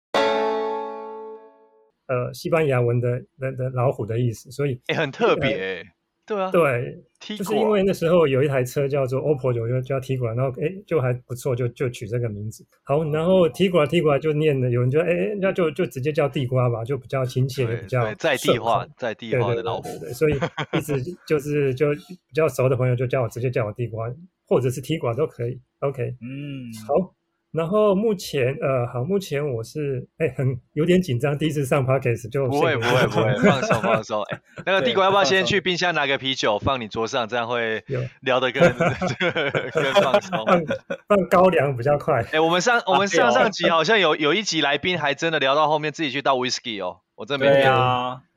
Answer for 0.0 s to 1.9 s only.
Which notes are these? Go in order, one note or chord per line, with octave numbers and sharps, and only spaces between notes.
A3 C#4 A4